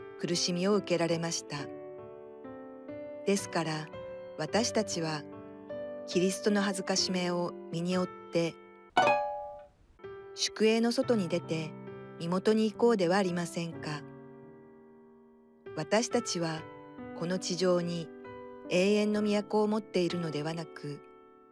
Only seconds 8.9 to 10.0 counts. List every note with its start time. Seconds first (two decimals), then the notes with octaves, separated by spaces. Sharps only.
8.97 F#5
9.02 D5
9.07 G#5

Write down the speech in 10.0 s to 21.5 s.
宿営の外に出て身元に行こうではありませんか私たちはこの地上に永遠の都を持っているのではなく